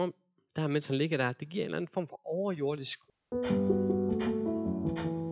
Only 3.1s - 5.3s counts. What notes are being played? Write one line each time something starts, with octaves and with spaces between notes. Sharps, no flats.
B3
G2
F#4
F#4
A3
A3
E4
F#2
E3
E3